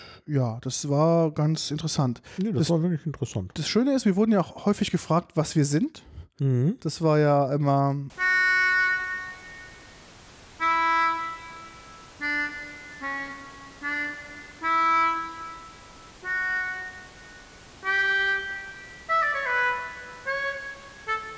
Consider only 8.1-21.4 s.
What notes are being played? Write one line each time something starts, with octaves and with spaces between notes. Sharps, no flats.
F#4
E4
D4
C#4
D4
E4
F#4
G4
E5
D5
C#5
B4
C#5
A4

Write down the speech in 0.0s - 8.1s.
ja, das war ganz interessant. Nee, das, Das- war wirklich interessant. Das Schöne ist, wir wurden ja auch häufig gefragt, was wir sind. Mhm. Das war ja immer